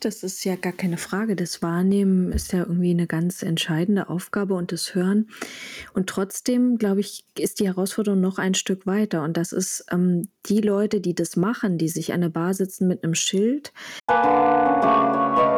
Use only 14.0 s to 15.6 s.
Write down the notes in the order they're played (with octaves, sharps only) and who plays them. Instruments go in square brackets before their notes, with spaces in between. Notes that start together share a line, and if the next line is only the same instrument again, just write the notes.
[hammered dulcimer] A#3 B4 G#5 A5
D3
C#4
C#3 A3 F#4 D6
C#5
B4 D#5 F5